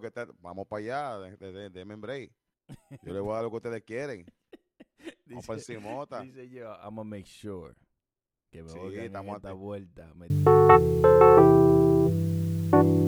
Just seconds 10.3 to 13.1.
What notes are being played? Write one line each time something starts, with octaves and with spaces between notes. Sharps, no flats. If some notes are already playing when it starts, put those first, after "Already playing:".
Already playing: G2 D3
F#4 A4
E2 C3 E3 F#4 A4
A4 C5
F#4 A4
E2 C3 E3 E4 G4
G2 E3
G2 E3 D4 F#4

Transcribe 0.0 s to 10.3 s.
que esté, vamos para allá, de, de, de, denme break. Yo les voy a dar lo que ustedes quieren. Dice, encimota. dice yo, I'm gonna make sure que me Sí, en estamos esta vuelta. Me